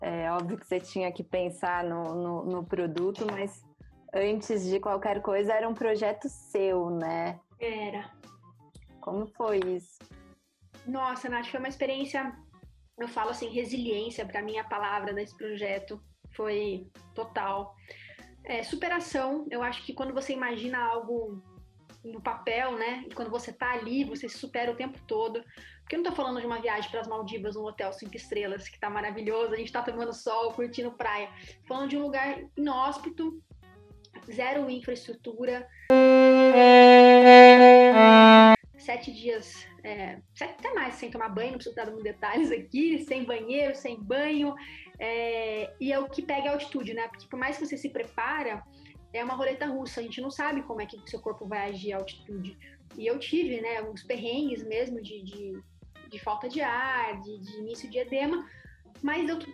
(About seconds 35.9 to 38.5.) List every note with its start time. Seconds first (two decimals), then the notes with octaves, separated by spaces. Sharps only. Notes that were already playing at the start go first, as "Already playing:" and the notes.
Already playing: C4
36.53 B3
37.23 B3
37.59 B3
37.94 A3